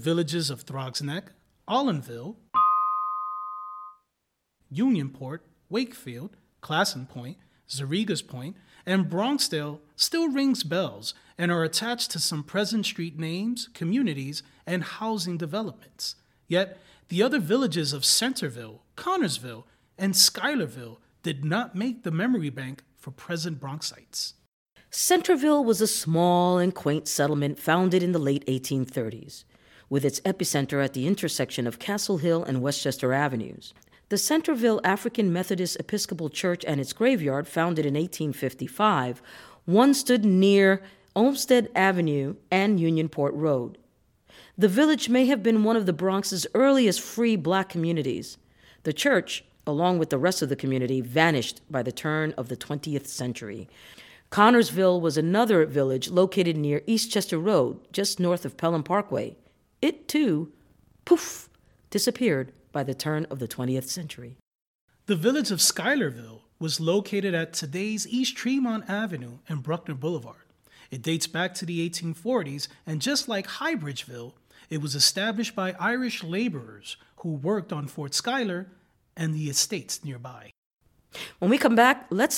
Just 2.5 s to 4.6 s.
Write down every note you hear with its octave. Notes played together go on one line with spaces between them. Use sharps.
C6 D#6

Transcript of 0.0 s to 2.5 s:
villages of Throgs Neck, Allenville,